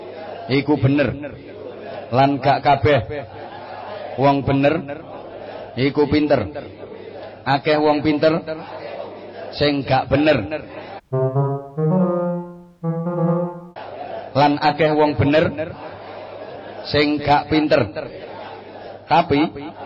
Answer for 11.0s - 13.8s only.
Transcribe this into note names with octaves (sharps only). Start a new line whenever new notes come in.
C3
C#3
D#3
F#3
F3
E3
F3
E3
F3